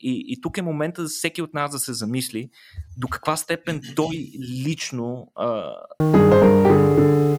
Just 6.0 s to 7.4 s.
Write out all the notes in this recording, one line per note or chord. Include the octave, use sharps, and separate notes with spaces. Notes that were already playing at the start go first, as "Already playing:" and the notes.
Already playing: D#3
G2 G#4
C5
G2 A#4
G4
D3 G#4
D3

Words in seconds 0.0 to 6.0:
И, и тук е момента за всеки от нас да се замисли до каква степен той лично а,